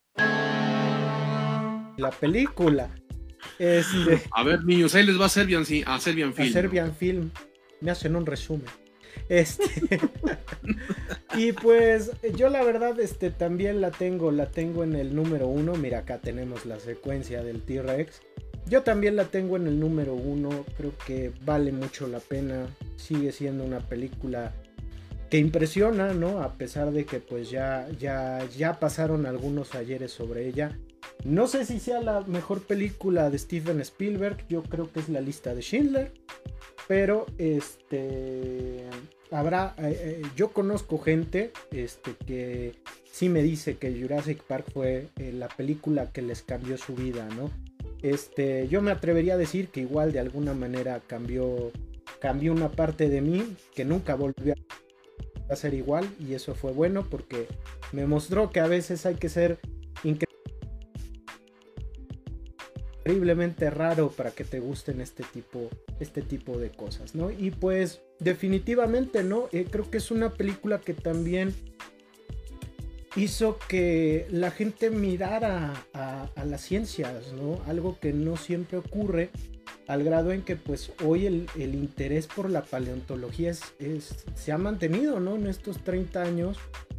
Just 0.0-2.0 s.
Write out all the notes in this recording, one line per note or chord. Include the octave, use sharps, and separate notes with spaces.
D3 G#3 A3 C4 G#6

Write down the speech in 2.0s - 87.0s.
la película. Este, a ver, niños, ahí les va a hacer bien, a hacer bien film. A hacer bien film. Me hacen un resumen. Este. y pues yo la verdad este, también la tengo, la tengo en el número uno. Mira, acá tenemos la secuencia del T-Rex. Yo también la tengo en el número uno. Creo que vale mucho la pena. Sigue siendo una película que impresiona, ¿no? A pesar de que pues ya, ya, ya pasaron algunos ayeres sobre ella. No sé si sea la mejor película de Steven Spielberg. Yo creo que es la lista de Schindler. Pero este habrá, eh, eh, yo conozco gente este, que sí me dice que Jurassic Park fue eh, la película que les cambió su vida, ¿no? Este, yo me atrevería a decir que igual de alguna manera cambió, cambió una parte de mí que nunca volvió a ser igual y eso fue bueno porque me mostró que a veces hay que ser increíblemente raro para que te gusten este tipo, este tipo de cosas, ¿no? Y pues definitivamente, ¿no? Eh, creo que es una película que también hizo que la gente mirara a, las ciencias, ¿no? Algo que no siempre ocurre, al grado en que pues hoy el, interés por la paleontología es, se ha mantenido, ¿no? En estos 30 años